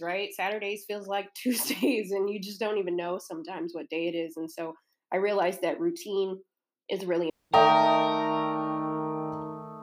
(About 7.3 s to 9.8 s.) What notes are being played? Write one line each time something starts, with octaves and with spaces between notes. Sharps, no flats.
D#3 A3 A#4 D5 D#5 G5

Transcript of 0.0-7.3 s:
right? Saturdays feels like Tuesdays, and you just don't even know sometimes what day it is. And so I realized that routine is really